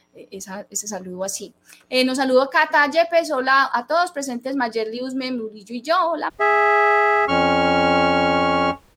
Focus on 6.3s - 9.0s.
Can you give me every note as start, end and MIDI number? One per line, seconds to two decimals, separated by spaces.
6.40 7.25 68
6.40 7.25 76
7.28 8.70 41
7.28 8.70 61
7.28 8.70 85
7.28 8.70 89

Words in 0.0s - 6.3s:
ese saludo así. Eh, nos saludo Cata Yepes, hola a todos presentes, Mayerly Usme, Murillo y yo, hola